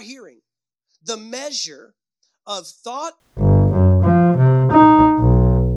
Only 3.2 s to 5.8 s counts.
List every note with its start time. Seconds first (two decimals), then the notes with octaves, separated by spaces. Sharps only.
3.37 G1
3.73 F#2
4.03 F3
4.37 C3
4.72 D#4
5.19 B1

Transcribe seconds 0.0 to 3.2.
hearing. The measure of thought